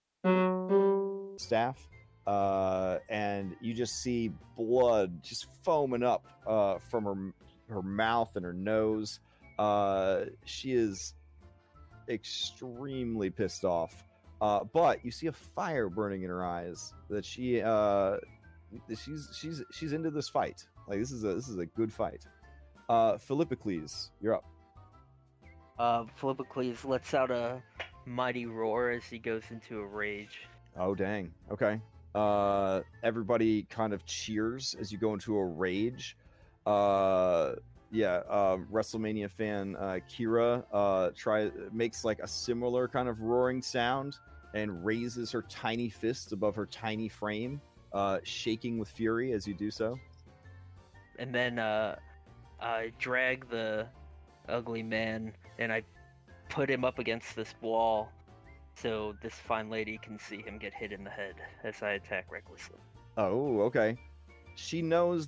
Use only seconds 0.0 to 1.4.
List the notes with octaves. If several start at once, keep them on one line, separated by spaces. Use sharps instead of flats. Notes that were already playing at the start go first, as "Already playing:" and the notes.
F#3
G3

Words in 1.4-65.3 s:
staff uh and you just see blood just foaming up uh from her her mouth and her nose uh she is extremely pissed off uh, but you see a fire burning in her eyes that she uh, she's she's she's into this fight. Like this is a this is a good fight. Uh, Philippocles, you're up. Uh, Philippocles lets out a mighty roar as he goes into a rage. Oh dang. Okay. Uh, everybody kind of cheers as you go into a rage. Uh, yeah. Uh, WrestleMania fan uh, Kira uh, try makes like a similar kind of roaring sound and raises her tiny fists above her tiny frame, uh, shaking with fury as you do so. and then I drag the ugly man and I put him up against this wall so this fine lady can see him get hit in the head as I attack recklessly. Oh, okay. She knows